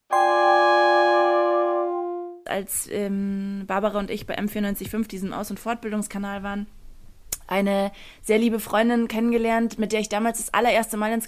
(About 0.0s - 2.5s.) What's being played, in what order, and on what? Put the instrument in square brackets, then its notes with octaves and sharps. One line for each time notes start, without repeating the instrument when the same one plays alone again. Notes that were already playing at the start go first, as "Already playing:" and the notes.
[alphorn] F4 [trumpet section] D5 [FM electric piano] G5 C6 [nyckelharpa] G#5